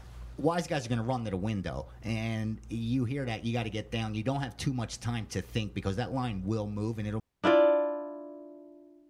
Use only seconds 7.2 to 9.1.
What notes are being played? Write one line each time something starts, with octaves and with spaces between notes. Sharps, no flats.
D4 E4 F4 D5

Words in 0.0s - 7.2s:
Wise guys are going to run to the window. And you hear that, you got to get down. You don't have too much time to think because that line will move and it'll